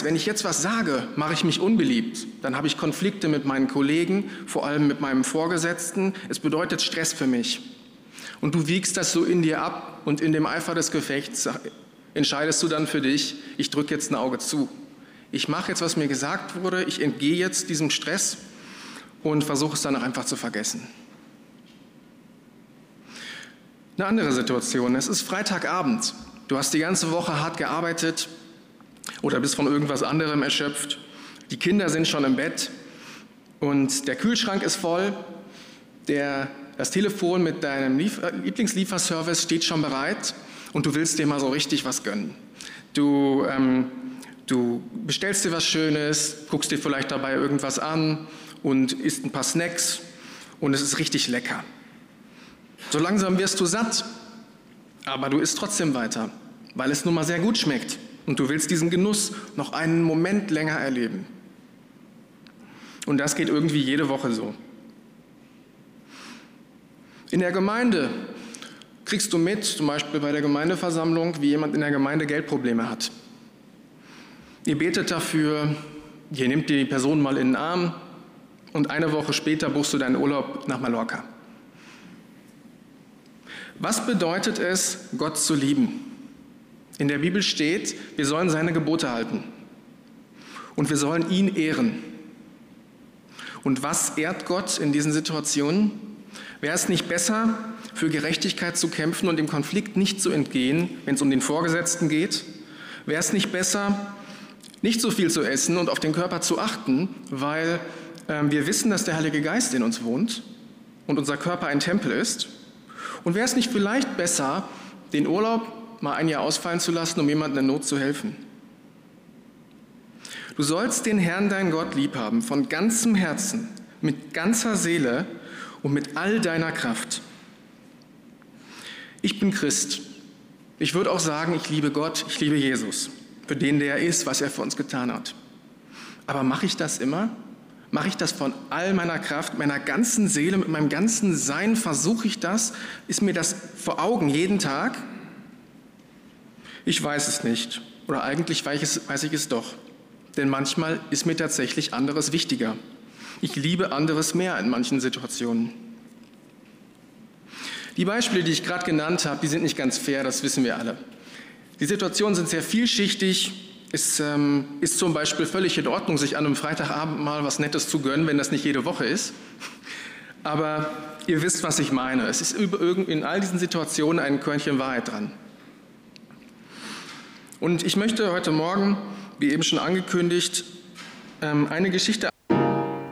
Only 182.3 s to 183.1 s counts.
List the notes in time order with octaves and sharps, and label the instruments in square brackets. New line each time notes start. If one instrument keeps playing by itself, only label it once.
[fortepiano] C#3 E3 F#3 G3 A#3 D#4